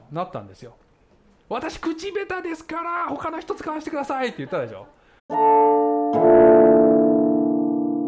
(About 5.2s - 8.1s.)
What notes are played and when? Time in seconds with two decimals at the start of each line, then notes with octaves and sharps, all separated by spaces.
5.30 D4 A4 F5 A#5
6.13 A#2 D3 E3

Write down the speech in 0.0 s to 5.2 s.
なったんですよ。私口下手ですから他の人使わせてくださいって言ったでしょ。